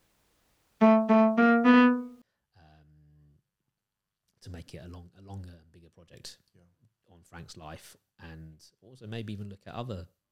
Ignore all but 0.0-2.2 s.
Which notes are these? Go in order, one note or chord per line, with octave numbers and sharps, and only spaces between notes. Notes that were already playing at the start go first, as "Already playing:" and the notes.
A3
A3
A#3
B3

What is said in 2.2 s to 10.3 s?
um, to make it a long, a longer and bigger project Yeah. on Frank's life, and also maybe even look at other